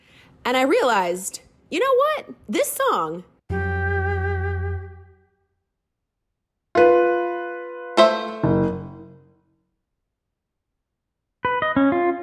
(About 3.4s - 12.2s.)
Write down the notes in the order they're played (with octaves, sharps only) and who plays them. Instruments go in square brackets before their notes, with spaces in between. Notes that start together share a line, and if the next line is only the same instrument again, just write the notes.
[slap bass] F2 F#3 [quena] G4
[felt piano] F4 B4
[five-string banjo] A3 C5 E5
[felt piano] F#1
[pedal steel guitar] B4
D#5
C#4
F4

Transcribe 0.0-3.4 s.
And I realized, you know what? This song